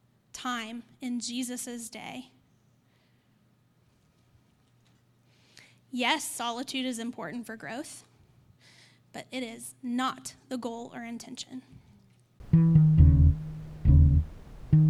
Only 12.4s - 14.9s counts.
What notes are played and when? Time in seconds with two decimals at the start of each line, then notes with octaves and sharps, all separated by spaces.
12.53 E3
12.75 D#3
12.97 E1 D#2 C#3
13.85 E1 D#2 C#3
14.73 D#3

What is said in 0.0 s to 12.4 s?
time in Jesus' day. Yes, solitude is important for growth, but it is not the goal or intention.